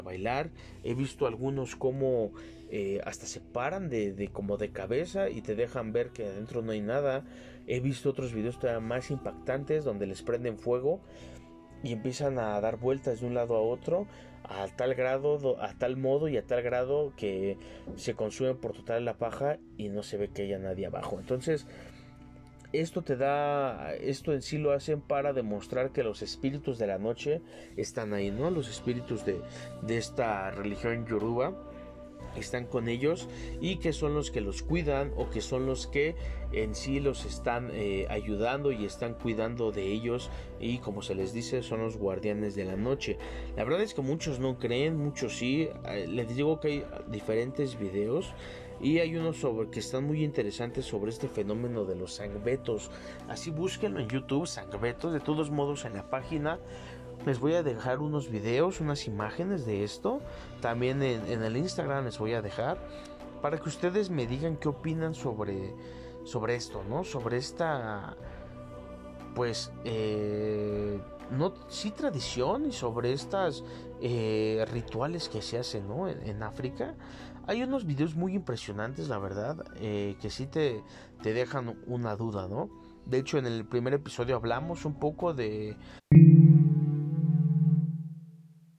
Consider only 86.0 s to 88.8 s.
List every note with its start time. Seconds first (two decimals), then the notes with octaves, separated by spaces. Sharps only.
86.12 D3 E3